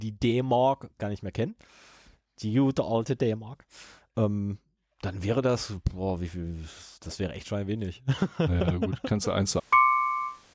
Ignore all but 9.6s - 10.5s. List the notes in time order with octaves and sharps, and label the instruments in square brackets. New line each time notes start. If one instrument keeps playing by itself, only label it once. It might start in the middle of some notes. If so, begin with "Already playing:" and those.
[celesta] C6 D6 C#7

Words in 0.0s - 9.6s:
die D-Mark gar nicht mehr kennen, die gute alte D-Mark, ähm, dann wäre das, boah, wie viel, das wäre echt schon wenig. Ja, gut, kannst du eins zu